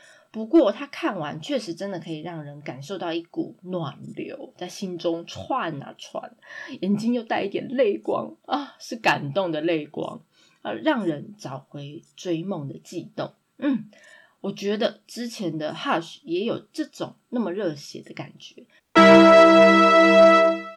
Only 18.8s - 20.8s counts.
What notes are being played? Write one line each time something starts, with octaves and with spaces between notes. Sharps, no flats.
G3 E4 A#4 E5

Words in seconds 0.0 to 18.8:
不过，他看完确实真的可以让人感受到一股暖流在心中窜啊窜，眼睛又带一点泪光啊，是感动的泪光啊，让人找回追梦的悸动。嗯，我觉得之前的 Hush 也有这种那么热血的感觉，